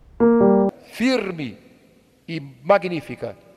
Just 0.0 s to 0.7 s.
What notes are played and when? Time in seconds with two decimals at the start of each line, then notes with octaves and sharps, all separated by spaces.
0.20 A#3
0.41 G3